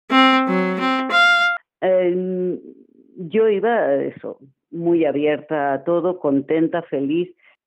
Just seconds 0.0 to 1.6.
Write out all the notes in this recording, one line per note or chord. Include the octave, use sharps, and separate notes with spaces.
C4
F#3
C4
F5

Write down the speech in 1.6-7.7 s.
em, yo iba eso, muy abierta a todo, contenta, feliz